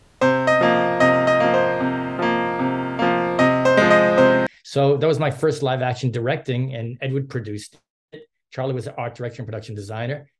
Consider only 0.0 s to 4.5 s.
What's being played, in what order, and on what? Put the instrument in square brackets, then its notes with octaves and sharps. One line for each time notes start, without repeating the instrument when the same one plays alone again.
[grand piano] C3 C5
D#5
F3 A#3
C3 D#5
D#5
F3 A#3
C5
C3
F3 A#3
C3
F3 A#3
C3 D#5
C5
F3 G#3
D#5
C3 C5